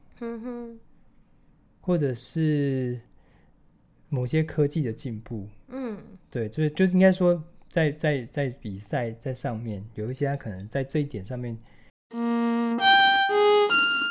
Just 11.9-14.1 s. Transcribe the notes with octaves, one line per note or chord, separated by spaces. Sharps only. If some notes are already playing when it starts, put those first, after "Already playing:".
A#3
G5
G#4
F6